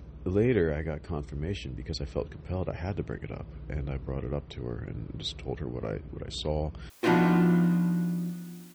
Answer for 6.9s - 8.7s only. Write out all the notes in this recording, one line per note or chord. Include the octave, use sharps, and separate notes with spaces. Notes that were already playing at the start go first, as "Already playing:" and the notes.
F3 B3 D4 D#4 F4 F#4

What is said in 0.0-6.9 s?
later I got confirmation because I felt compelled. I had to bring it up, and I brought it up to her and just told her what I what I saw